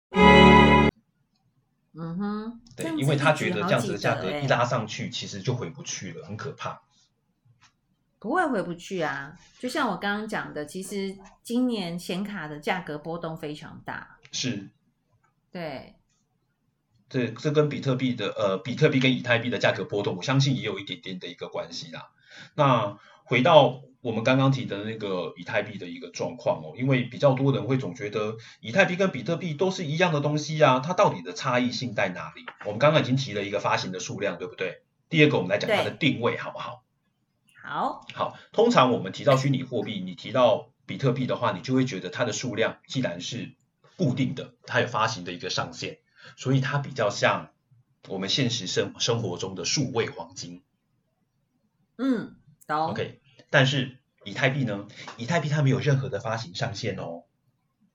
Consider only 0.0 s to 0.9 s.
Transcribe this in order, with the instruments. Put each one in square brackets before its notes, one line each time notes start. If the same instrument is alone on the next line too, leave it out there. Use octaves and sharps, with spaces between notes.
[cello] D2 G#4 [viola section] F#3 B5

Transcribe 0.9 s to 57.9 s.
嗯哼，对，因为他觉得这样子的价格一拉上去，其实就回不去了，很可怕。不会回不去啊，就像我刚刚讲的，其实今年显卡的价格波动非常大。是。对，这这跟比特币的呃，比特币跟以太币的价格波动，我相信也有一点点的一个关系啦。那回到我们刚刚提的那个以太币的一个状况哦，因为比较多人会总觉得以太币跟比特币都是一样的东西啊，它到底的差异性在哪里？我们刚刚已经提了一个发行的数量，对不对？第二个，我们来讲它的定位，好不好？好，好。通常我们提到虚拟货币，你提到比特币的话，你就会觉得它的数量既然是固定的，它有发行的一个上限，所以它比较像我们现实生生活中的数位黄金。嗯，懂。OK，但是以太币呢？以太币它没有任何的发行上限哦。